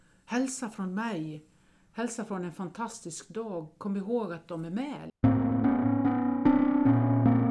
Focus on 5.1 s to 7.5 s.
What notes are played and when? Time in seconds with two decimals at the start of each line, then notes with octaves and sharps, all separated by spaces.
5.24 A2 A#3 C4
5.64 B3 C#4
6.05 B3 C#4
6.45 C4 D4
6.85 A#2 B3 C#4
7.26 A#3 C4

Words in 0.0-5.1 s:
Hälsa från mig. Hälsa från en fantastisk dag. Kom ihåg att de är med.